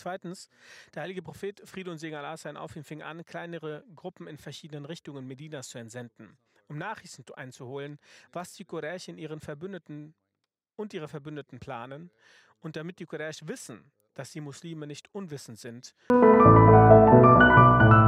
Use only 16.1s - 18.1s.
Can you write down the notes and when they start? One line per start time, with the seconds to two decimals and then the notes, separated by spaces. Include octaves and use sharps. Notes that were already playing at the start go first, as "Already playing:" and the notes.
Already playing: B3
16.22 A3 B5
16.34 B5
16.40 D6
16.45 A1
16.56 B5
16.68 A3
16.73 F#5
16.90 A3 E5
17.07 B2 A5
17.24 D6
17.35 B1
17.40 F#6
17.50 B5
17.57 B1 D6
17.80 A2 F#6
17.91 E6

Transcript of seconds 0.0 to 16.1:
Zweitens, der heilige Prophet Friede und Segen Allah sein auf ihn fing an, kleinere Gruppen in verschiedenen Richtungen Medinas zu entsenden, um Nachrichten einzuholen, was die Quraysh in ihren Verbündeten und ihre Verbündeten planen und damit die Quraysh wissen, dass die Muslime nicht unwissend sind